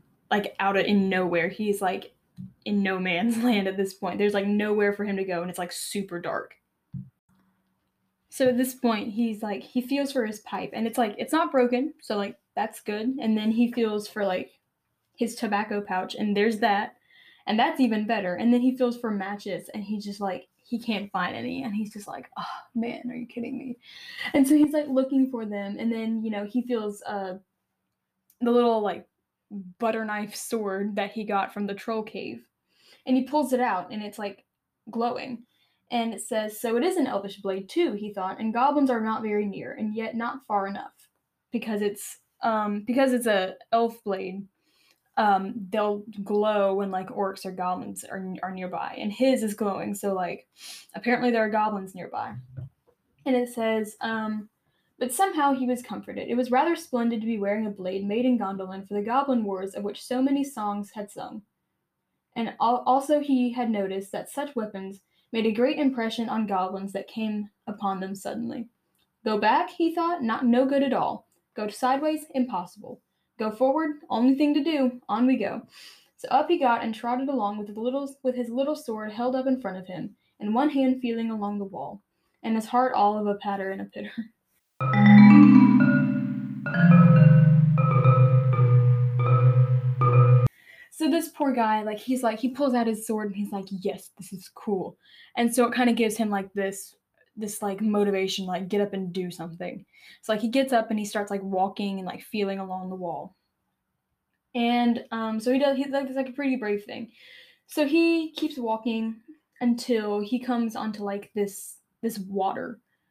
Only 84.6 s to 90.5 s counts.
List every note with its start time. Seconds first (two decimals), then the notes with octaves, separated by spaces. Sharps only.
84.81 C3
84.93 G#3
85.06 G#3
85.18 B3
85.30 D4
85.43 C4
85.55 B3
85.80 D3
86.66 D3
86.74 F3
86.79 D#3
86.91 C3
87.03 C3
87.16 D#3
87.78 C3
87.91 B2
88.05 C3
88.53 B2
89.19 B2
89.26 C3
90.01 B2
90.13 C3